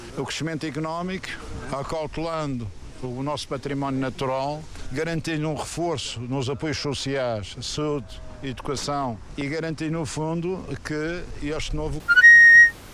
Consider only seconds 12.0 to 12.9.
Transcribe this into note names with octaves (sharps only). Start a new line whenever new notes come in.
F6
F#6
A#6